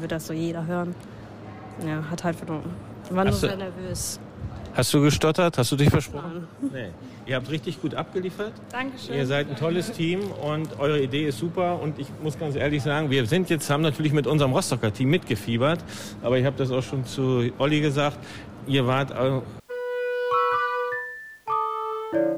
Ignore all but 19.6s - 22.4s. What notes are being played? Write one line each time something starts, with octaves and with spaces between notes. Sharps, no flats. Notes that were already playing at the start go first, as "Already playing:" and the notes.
B4
C#6 E6
D6 F#6
A6
A4 A5 D6 D#6
D3 F3 E4 C#5 D5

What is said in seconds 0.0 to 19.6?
wird das so jeder hören. Ja, hat halt war nur sehr nervös. Hast du gestottert? Hast du dich versprochen? Nee. Ihr habt richtig gut abgeliefert. Dankeschön. Ihr seid ein tolles Team und eure Idee ist super. Und ich muss ganz ehrlich sagen, wir sind jetzt, haben natürlich mit unserem Rostocker Team mitgefiebert. Aber ich habe das auch schon zu Olli gesagt. Ihr wart äh,